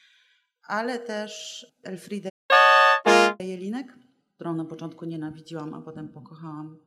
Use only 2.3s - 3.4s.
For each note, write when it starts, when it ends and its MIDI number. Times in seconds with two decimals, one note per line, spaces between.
2.51 2.94 73
2.51 2.94 75
2.51 2.94 78
2.51 2.94 81
3.06 3.27 56
3.06 3.27 58
3.06 3.27 65